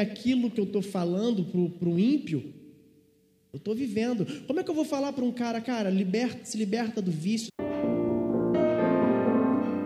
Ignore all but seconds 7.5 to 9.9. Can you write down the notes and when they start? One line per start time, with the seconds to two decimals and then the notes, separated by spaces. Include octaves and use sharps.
7.59 C2 D4
7.83 A#2 F3
8.07 C2
8.30 A#2 F3
8.54 A#2 D#4
8.78 F3 A3 C4
9.01 A#2 G3
9.26 A3 C4
9.50 G2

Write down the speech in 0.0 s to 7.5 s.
aquilo que eu estou falando para o ímpio, eu estou vivendo. Como é que eu vou falar para um cara, cara, liberta, se liberta do vício